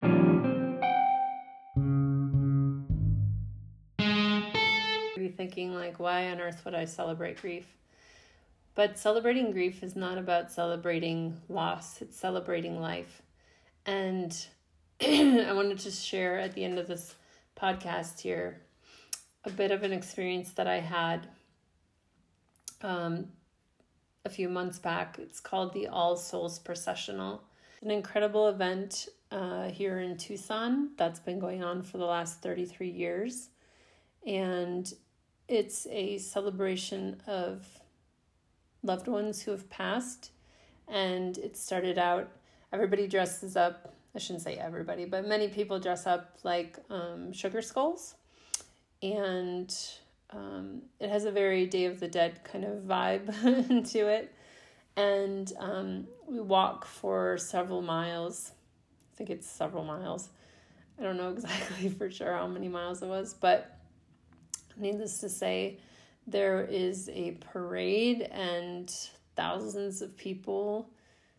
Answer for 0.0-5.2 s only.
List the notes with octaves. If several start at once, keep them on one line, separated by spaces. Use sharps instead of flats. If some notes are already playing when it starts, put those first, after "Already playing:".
D#2 A#2 D#3 F3 G3 C#4
C4
F#5 G5
C#3
C#3
G#1
G#3
A4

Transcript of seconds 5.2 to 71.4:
be thinking, like, why on earth would I celebrate grief? But celebrating grief is not about celebrating loss, it's celebrating life. And I wanted to share at the end of this podcast here a bit of an experience that I had um, a few months back. It's called the All Souls Processional, an incredible event uh, here in Tucson that's been going on for the last 33 years. And it's a celebration of loved ones who have passed. And it started out, everybody dresses up. I shouldn't say everybody, but many people dress up like um, sugar skulls. And um, it has a very Day of the Dead kind of vibe to it. And um, we walk for several miles I think it's several miles. I don't know exactly for sure how many miles it was, but needless to say, there is a parade and thousands of people,